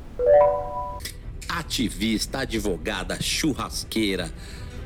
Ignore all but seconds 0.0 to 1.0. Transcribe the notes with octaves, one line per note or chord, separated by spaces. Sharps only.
B4
D5
F#5
B5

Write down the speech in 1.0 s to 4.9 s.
ativista, advogada, churrasqueira.